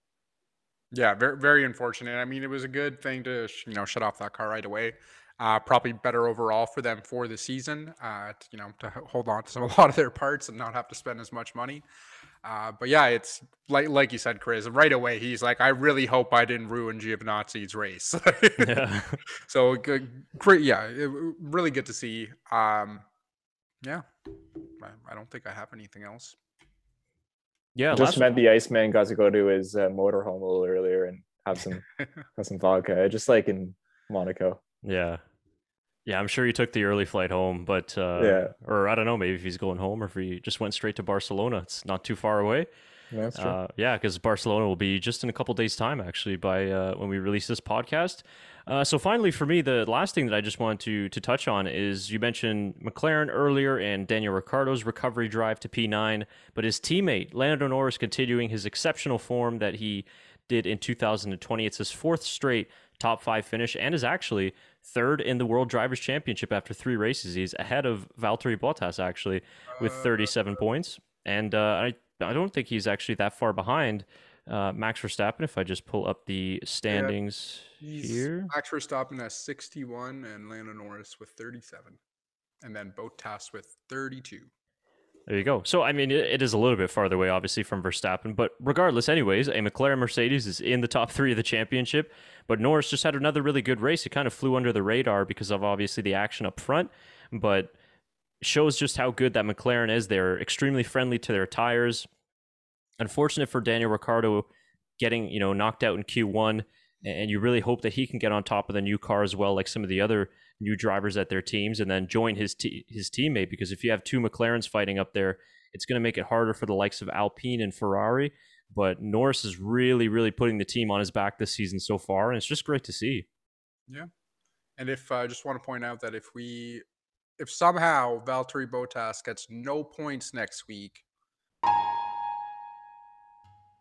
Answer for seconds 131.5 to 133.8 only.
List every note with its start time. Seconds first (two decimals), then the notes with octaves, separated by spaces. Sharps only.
131.63 G#5 A#5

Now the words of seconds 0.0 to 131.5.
Yeah, very very unfortunate. I mean, it was a good thing to you know shut off that car right away. Uh, probably better overall for them for the season. Uh, to, you know, to hold on to some a lot of their parts and not have to spend as much money. Uh, but yeah, it's like like you said, Chris. Right away, he's like, "I really hope I didn't ruin Giovinazzi's race." yeah. So great, yeah, it, really good to see. Um, yeah, I, I, don't think I have anything else. Yeah, just meant the Iceman got to go to his uh, motorhome a little earlier and have some have some vodka, just like in Monaco. Yeah, Yeah, I'm sure he took the early flight home, but uh, Yeah. or I don't know, maybe if he's going home or if he just went straight to Barcelona. It's not too far away. That's true. Uh, yeah, because Barcelona will be just in a couple days' time, actually, by uh, when we release this podcast. Uh, so finally, for me, the last thing that I just wanted to to touch on is you mentioned McLaren earlier and Daniel Ricciardo's recovery drive to P9, but his teammate Lando Norris continuing his exceptional form that he did in 2020. It's his fourth straight top five finish and is actually third in the World Drivers' Championship after three races. He's ahead of Valtteri Bottas actually with 37 points, and uh, I I don't think he's actually that far behind uh, Max Verstappen. If I just pull up the standings He's here, Max Verstappen has 61 and Lando Norris with 37. And then Bottas with 32. There you go. So I mean, it, is a little bit farther away, obviously, from Verstappen, but regardless, anyways, a McLaren Mercedes is in the top three of the championship. But Norris just had another really good race. It kind of flew under the radar because of obviously the action up front, but shows just how good that McLaren is. They're extremely friendly to their tires. Unfortunate for Daniel Ricciardo getting you know knocked out in Q1, and you really hope that he can get on top of the new car as well, like some of the other new drivers at their teams, and then join his te- his teammate. Because if you have two McLarens fighting up there, it's going to make it harder for the likes of Alpine and Ferrari. But Norris is really, really putting the team on his back this season so far, and it's just great to see. Yeah, and if uh, I just want to point out that if we, if somehow Valtteri Bottas gets no points next week